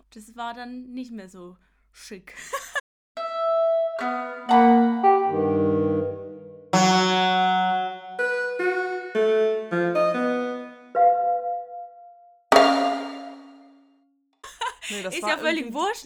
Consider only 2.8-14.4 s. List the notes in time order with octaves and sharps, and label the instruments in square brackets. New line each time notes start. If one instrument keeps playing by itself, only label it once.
[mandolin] E5
B3 F6
[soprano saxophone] A#3 [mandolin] F#5 A#5 B5
[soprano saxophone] G4
[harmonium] G2 D#3
[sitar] F#3
[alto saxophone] B4
F#4
A3
F3
D#5
B3
[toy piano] B4 F5
[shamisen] C#4 F5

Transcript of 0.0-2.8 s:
Das war dann nicht mehr so schick.